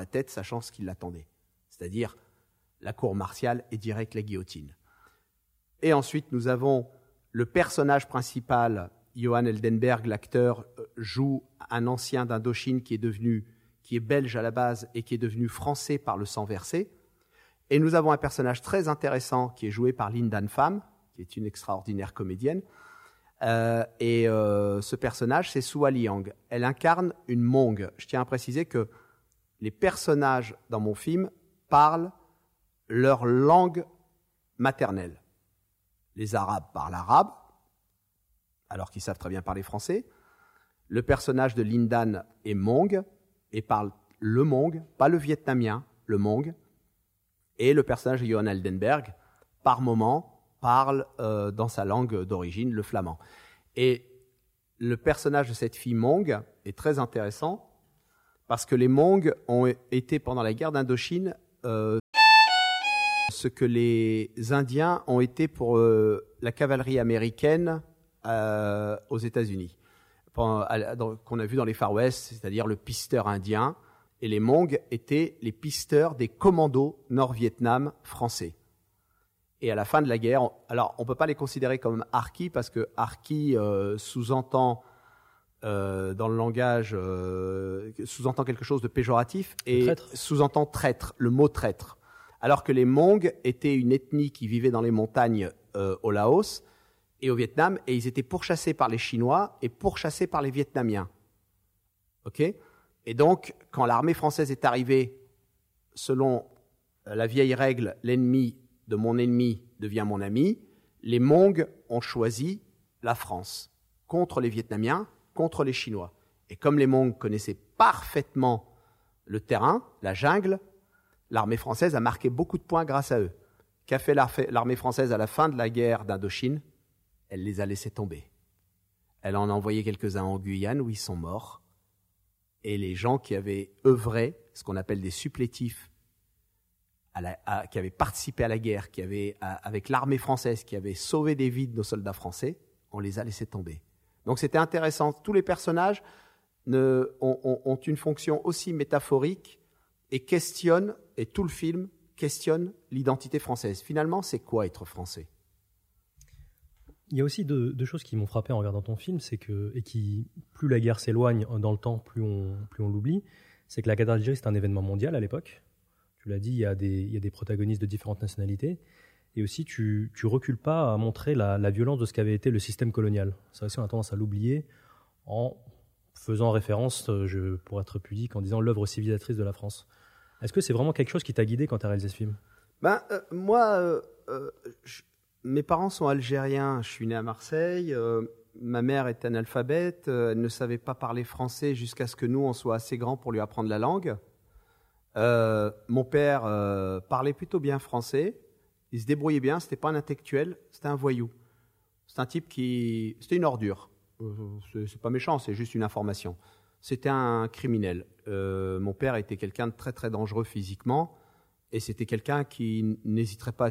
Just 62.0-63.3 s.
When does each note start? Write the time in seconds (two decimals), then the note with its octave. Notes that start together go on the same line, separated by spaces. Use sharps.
62.15 A5
62.49 F#5
62.83 G#5